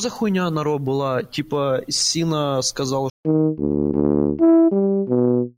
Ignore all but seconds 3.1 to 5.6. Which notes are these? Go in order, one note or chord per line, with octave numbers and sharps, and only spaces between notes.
D#3
D2
D2
E4
G3
B2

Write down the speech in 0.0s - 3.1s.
за хуйня на Ро была? Типа, Сина сказал,